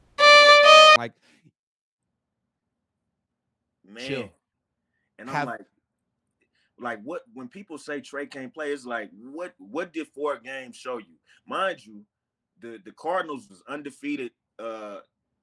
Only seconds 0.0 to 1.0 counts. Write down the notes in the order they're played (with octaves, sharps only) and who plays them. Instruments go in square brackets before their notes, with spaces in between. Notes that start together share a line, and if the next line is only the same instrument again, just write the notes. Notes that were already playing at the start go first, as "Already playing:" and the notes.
[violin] D5
D#5